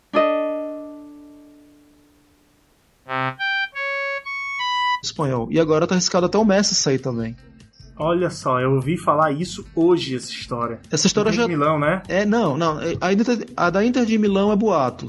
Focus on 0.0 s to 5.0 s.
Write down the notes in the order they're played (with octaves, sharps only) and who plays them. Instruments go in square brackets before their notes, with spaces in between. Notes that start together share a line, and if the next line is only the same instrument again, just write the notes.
[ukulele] D4 A4 D#5
[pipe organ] C3
G5
C#5
C#6
B5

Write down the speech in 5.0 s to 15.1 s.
espanhol. E agora tá arriscado até o Messi sair também. Olha só, eu ouvi falar isso hoje, essa história. Essa história já. De Milão, né? É, não, não. É, a, Inter, a da Inter de Milão é boato.